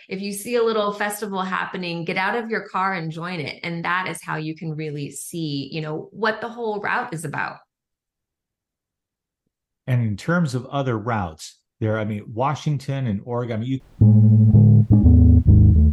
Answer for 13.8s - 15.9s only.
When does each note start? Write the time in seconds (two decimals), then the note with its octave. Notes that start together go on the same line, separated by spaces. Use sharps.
14.01 A2 G#3 A3
14.53 A2 D3 G#3
14.90 A2 G#3 D4
15.03 D#2 G#2 B3
15.46 G#1 D#2 G#2
15.74 D#2 G#3 A3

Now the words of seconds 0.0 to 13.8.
If you see a little festival happening, get out of your car and join it. And that is how you can really see, you know, what the whole route is about. And in terms of other routes, there, I mean, Washington and Oregon, I mean, you